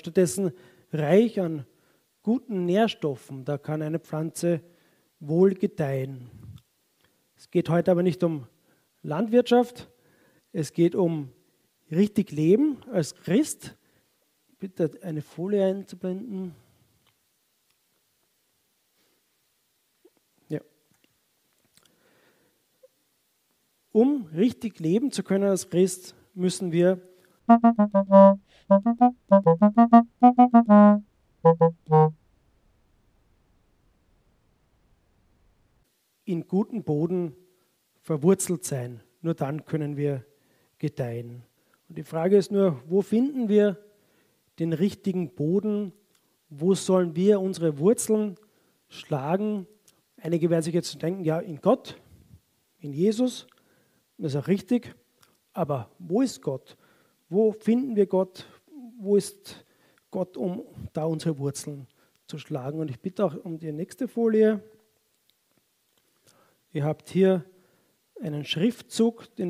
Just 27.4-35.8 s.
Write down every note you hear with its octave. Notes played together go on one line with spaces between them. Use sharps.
A#3
A#3
G#3
G3
G3
G3
A#3
B3
G3
E3
G#3
A#3
A#3
B3
B3
A#3
G#3
E3
E3
D#3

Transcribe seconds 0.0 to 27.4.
stattdessen reich an guten Nährstoffen. Da kann eine Pflanze wohl gedeihen. Es geht heute aber nicht um Landwirtschaft, es geht um richtig Leben als Christ. Bitte eine Folie einzublenden. Um richtig leben zu können als Christ, müssen wir